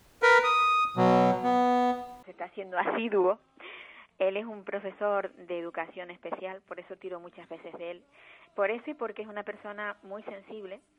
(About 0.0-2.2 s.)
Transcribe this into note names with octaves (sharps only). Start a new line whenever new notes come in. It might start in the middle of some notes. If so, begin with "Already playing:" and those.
A#4 B4
D#6
B2 F#3
B3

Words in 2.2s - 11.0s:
se está haciendo asiduo. Él es un profesor de educación especial, por eso tiro muchas veces de él. Por eso y porque es una persona muy sensible,